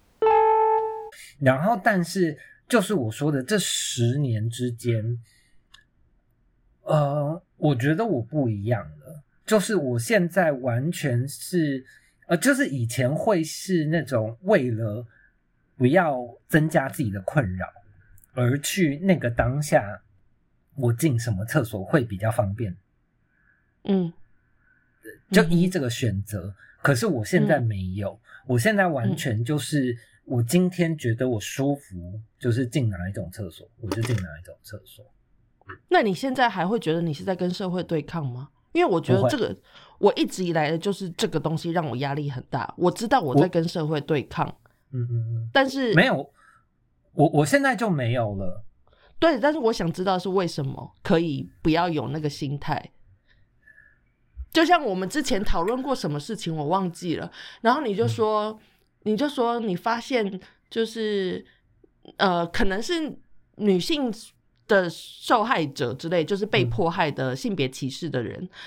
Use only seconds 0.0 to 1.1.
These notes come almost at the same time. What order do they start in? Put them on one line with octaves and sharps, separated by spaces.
A4 A5 G#5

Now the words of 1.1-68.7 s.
然后，但是就是我说的这十年之间，呃，我觉得我不一样了，就是我现在完全是。呃，就是以前会是那种为了不要增加自己的困扰，而去那个当下，我进什么厕所会比较方便，嗯就依这个选择。可是我现在嗯没有，我现在完全就是我今天觉得我舒服，就是进哪一种厕所，我就进哪一种厕所。那你现在还会觉得你是在跟社会对抗吗？因为我觉得这个，我一直以来的就是这个东西让我压力很大。我知道我在跟社会对抗，嗯嗯嗯，但是没有，我我现在就没有了。对，但是我想知道是为什么可以不要有那个心态。就像我们之前讨论过什么事情，我忘记了。然后你就说，你就说你发现就是呃，可能是女性的受害者之类，就是被迫害的性别歧视的人。